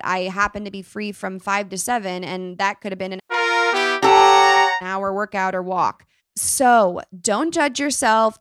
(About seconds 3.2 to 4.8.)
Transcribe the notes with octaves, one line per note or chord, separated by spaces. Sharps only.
F4 A#4
B3 E4 G4
G4 A4 C#5 F#5 A#5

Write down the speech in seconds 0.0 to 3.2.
I happen to be free from five to seven, and that could have been an